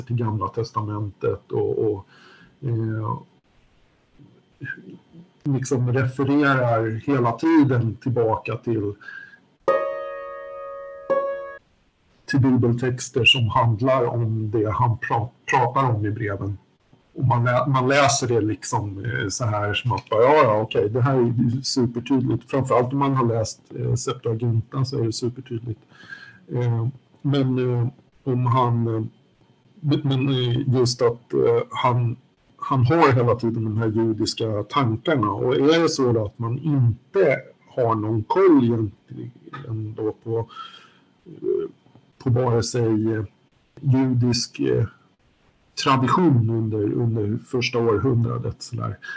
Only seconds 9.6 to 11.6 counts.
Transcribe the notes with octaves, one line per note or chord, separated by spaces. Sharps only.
C#5 D#5
C#5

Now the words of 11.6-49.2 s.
till bibeltexter som handlar om det han pra, pratar om i breven. Och man, lä, man läser det liksom eh, så här som att bara, ja, ja, okej, det här är supertydligt. Framförallt om man har läst eh, Septuaginta så är det supertydligt. Eh, men eh, om han, eh, men eh, just att eh, han, han har hela tiden de här judiska tankarna. Och är det så då att man inte har någon koll egentligen då på, eh, på vare sig eh, judisk eh, tradition under, under första århundradet så där,